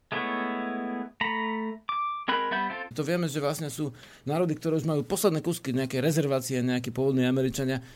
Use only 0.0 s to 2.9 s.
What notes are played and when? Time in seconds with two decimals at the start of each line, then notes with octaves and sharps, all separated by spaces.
0.12 G#3 A3 B3 E4 C#5
1.21 A3 A#5 B5
1.89 D6
2.28 G#3 C4 A#4 B5 F#6
2.51 G3 B3 E5 B5 G6
2.70 C4 F4 A4 C5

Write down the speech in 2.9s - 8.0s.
To vieme, že vlastne sú národy, ktoré už majú posledné kúsky, nejaké rezervácie, nejaké pôvodní Američania